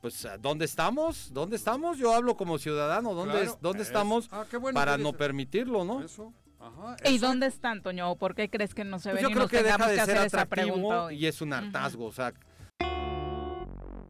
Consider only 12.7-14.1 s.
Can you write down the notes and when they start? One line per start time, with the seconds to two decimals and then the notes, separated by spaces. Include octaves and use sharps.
12.81 D2 F4 F#4
13.60 F#1